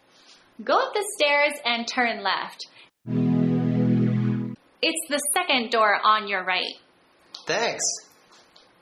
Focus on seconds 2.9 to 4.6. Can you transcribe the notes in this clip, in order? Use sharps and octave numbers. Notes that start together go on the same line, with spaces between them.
B2 E3 G#3 B3